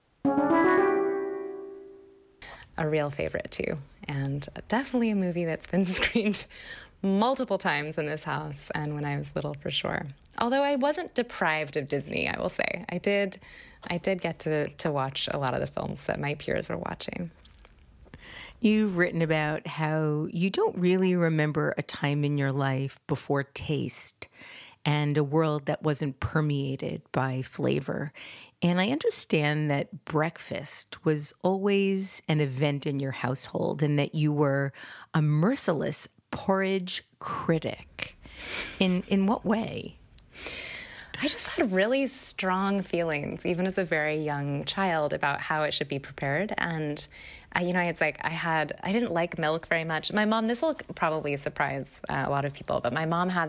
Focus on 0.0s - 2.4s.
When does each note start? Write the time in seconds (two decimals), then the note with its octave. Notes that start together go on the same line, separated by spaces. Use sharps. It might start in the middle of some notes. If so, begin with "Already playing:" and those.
0.25 C#4
0.38 D4
0.50 E4
0.64 F#4
0.77 G4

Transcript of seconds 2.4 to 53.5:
a real favorite too, and definitely a movie that's been screened multiple times in this house and when I was little for sure. Although I wasn't deprived of Disney, I will say. I did I did get to to watch a lot of the films that my peers were watching. You've written about how you don't really remember a time in your life before taste and a world that wasn't permeated by flavor. And I understand that breakfast was always an event in your household and that you were a merciless porridge critic. In in what way? I just had really strong feelings, even as a very young child, about how it should be prepared. And I, you know, it's like I had, I didn't like milk very much. My mom, this will probably surprise uh, a lot of people, but my mom had